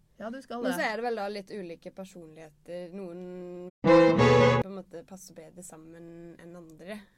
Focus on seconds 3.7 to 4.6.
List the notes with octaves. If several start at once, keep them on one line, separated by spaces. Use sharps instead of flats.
E3 C5
D#2 B2 G#4 A4 B4 C#5